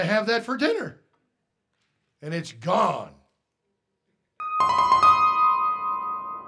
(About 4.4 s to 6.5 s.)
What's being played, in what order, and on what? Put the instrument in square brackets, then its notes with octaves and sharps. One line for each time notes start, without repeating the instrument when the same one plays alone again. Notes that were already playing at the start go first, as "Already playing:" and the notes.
Already playing: [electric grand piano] D#6
C6
B5
C6
C6
D#6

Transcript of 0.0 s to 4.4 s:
have that for dinner. And it's gone.